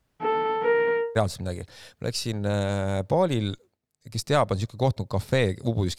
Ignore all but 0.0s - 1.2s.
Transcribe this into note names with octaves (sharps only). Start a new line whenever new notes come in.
A4
A#4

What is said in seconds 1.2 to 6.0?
reaalselt midagi. läksin äh, baalil kes teab, on niisugune koht nagu kafee, Ubudis